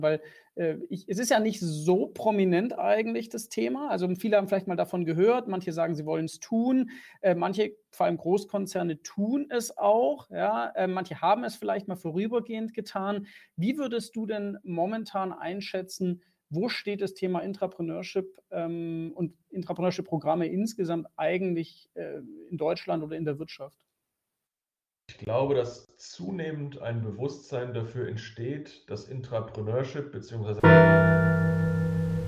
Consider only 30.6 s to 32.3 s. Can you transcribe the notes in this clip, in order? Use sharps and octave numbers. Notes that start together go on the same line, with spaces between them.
G2 E3 A#4 B4 F6 A6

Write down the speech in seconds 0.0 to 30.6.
Weil äh, ich, es ist ja nicht so prominent eigentlich das Thema. Also viele haben vielleicht mal davon gehört, manche sagen, sie wollen es tun, äh, manche, vor allem Großkonzerne, tun es auch. Ja, äh, manche haben es vielleicht mal vorübergehend getan. Wie würdest du denn momentan einschätzen? Wo steht das Thema Intrapreneurship ähm, und Intrapreneurship-Programme insgesamt eigentlich äh, in Deutschland oder in der Wirtschaft? Ich glaube, dass zunehmend ein Bewusstsein dafür entsteht, dass Intrapreneurship bzw.